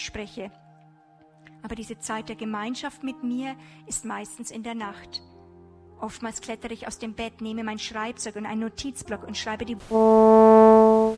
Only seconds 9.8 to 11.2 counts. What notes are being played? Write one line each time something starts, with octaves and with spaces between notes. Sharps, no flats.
A3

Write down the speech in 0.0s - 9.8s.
spreche. Aber diese Zeit der Gemeinschaft mit mir ist meistens in der Nacht. Oftmals klettere ich aus dem Bett, nehme mein Schreibzeug und einen Notizblock und schreibe die